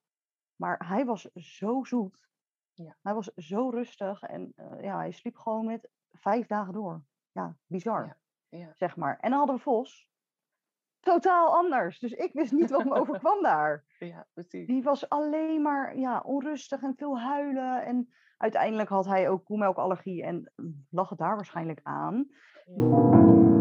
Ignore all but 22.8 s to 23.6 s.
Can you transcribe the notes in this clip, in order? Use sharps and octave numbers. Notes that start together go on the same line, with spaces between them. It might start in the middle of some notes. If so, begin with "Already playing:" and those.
Already playing: B2 D#3
C#3
B2 D#3
G#2
F#2 A2
F#2 A2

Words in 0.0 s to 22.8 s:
Maar hij was zo zoet. Ja. Hij was zo rustig. En eh, ja, hij sliep gewoon met vijf dagen door. Ja, bizar, Ja. Ja. zeg maar. En dan hadden we Vos. Totaal anders. Dus ik wist niet wat me overkwam daar. ja, precies. Die was alleen maar ja, onrustig en veel huilen. En uiteindelijk had hij ook koemelkallergie en lag het daar waarschijnlijk aan. Ja.